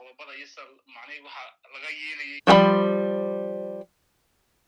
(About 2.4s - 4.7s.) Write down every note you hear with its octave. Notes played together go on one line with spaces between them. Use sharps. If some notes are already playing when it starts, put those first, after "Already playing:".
F3 G3 D4 C5 B5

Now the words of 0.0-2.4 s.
qodobada iyo sida macnihi waxa laga yeelaya